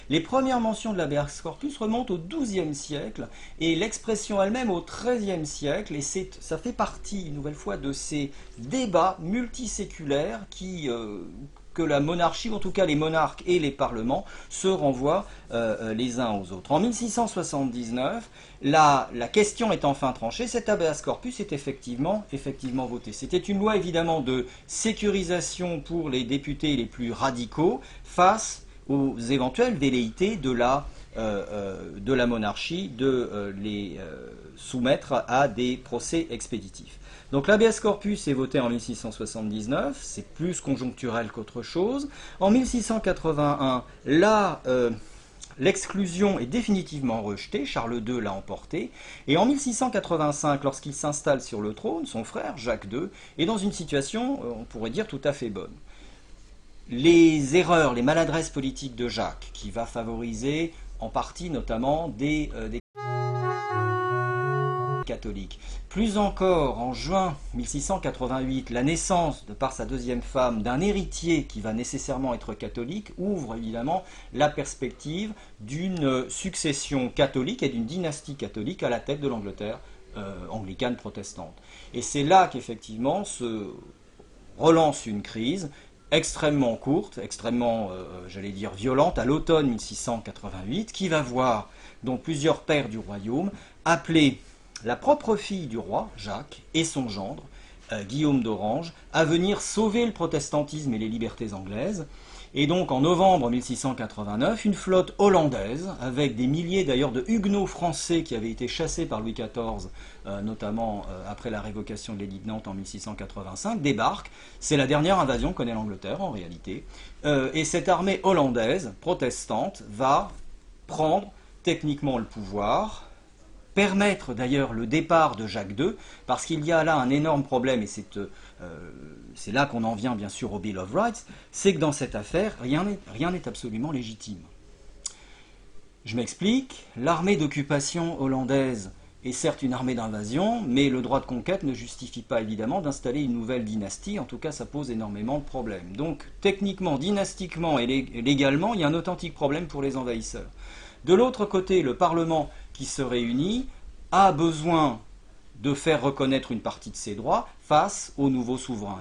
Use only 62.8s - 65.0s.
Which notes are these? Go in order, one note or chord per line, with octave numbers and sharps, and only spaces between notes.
B2 G#4
G#4
F#4
G#4
A2 F#4
B2
B2
C#3
B2
C#3